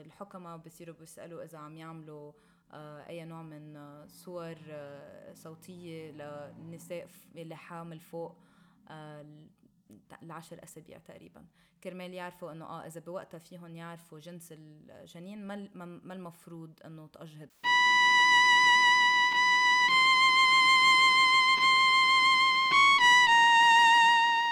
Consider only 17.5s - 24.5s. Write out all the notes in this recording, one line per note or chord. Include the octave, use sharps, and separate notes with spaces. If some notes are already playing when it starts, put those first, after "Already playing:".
B5
B5
C6
C6
C#6
B5
A#5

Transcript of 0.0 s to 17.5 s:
الحكماء بصيروا بيسألوا إذا عم يعملوا أي نوع من صور صوتية للنساء اللي حامل فوق. العشر أسابيع تقريبا. كرمال يعرفوا إنه آه إذا بوقتها فيهم يعرفوا جنس الجنين ما ما المفروض إنه تاجهض